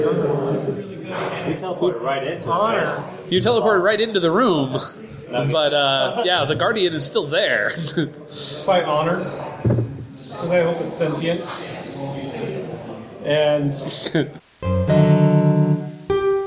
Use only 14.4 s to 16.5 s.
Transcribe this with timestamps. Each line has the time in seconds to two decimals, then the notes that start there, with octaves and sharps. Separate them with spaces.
14.63 F#2 C5
14.88 D3 D#3 F#3 D#5 E5
16.10 G4